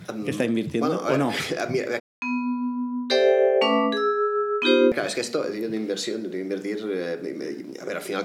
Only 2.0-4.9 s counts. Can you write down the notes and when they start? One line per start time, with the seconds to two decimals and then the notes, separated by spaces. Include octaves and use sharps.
2.22 B3
3.10 G4 A4 C5 D5 E5 G5
3.61 A3 C#4 B4 E5 D6
3.92 G#4 E6
4.62 B3 D#4 F4 G4 C5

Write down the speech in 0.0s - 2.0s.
Que está invirtiendo. Bueno, ¿O ver, no?